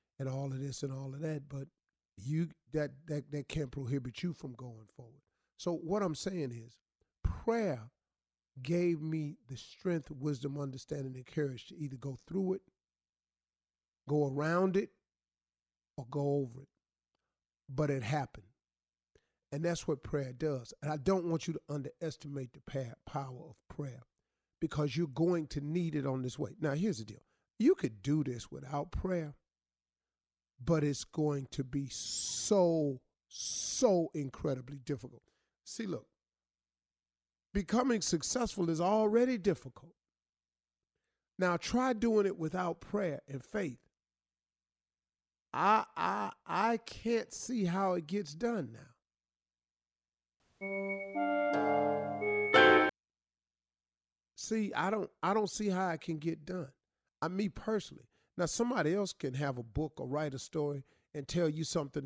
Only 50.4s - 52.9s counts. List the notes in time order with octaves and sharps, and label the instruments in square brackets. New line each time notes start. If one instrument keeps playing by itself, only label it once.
[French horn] G3 [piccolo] C#7
[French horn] D4 [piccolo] F5
[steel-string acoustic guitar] G#2 [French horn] D3
[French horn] G#4 [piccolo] C#7
[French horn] D#4 [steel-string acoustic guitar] F#4 G4 C5 [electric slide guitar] A4 F#5 G5